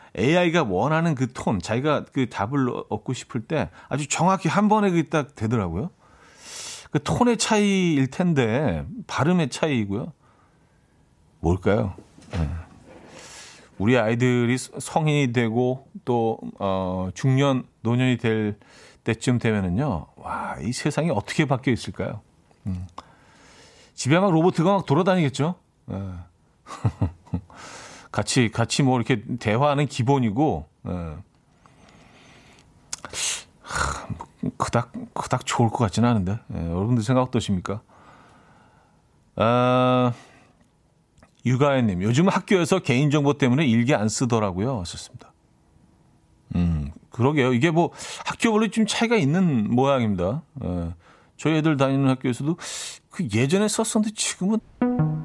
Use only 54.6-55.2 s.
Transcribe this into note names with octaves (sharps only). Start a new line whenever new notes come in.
B3
D#3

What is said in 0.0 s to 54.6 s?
AI가 원하는 그 톤, 자기가 그 답을 얻고 싶을 때 아주 정확히 한 번에 그딱 되더라고요. 그 톤의 차이일 텐데 발음의 차이이고요. 뭘까요? 네. 우리 아이들이 성인이 되고 또 어, 중년 노년이 될 때쯤 되면은요, 와, 이 세상이 어떻게 바뀌어 있을까요? 음. 집에 막 로봇가 막 돌아다니겠죠? 네. 같이, 같이 뭐 이렇게 대화하는 기본이고, 네. 그닥, 그닥 좋을 것 같지는 않은데. 네, 여러분들 생각 어떠십니까? 아, 유가연님, 요즘 학교에서 개인정보 때문에 일기 안 쓰더라고요. 하셨습니다. 음, 그러게요. 이게 뭐 학교별로 좀 차이가 있는 모양입니다. 예. 저희 애들 다니는 학교에서도 그 예전에 썼었는데 지금은